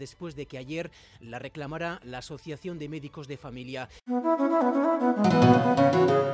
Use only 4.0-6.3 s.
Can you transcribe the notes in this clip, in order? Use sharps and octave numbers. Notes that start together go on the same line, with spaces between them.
B3
E4
C#4
E4
B3
C#4
E4
B3
G#3
F#3
E3 B3
B2 B3
C#3
B3
C#3 C#4
E3 F#4
C#3 G#4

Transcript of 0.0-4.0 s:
después de que ayer la reclamara la Asociación de Médicos de Familia.